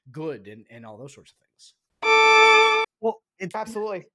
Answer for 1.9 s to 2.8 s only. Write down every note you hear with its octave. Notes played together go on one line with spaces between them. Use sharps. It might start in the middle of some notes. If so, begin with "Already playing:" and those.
A4 D6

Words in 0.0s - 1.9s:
good and, and all those sorts of things.